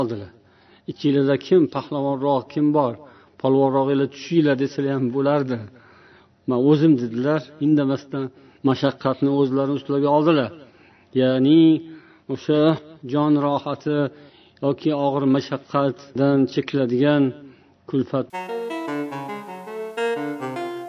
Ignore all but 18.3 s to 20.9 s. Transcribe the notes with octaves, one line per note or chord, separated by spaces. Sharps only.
F#3
A#3
E4
D3
C#3
G#3
F#3
A3
A#3
D3
C3
F4